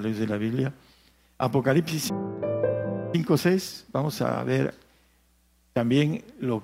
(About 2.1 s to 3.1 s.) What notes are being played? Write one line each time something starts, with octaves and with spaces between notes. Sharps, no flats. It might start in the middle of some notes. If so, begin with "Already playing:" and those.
Already playing: A2 E3 G3
A2 D5
C5
E3 G3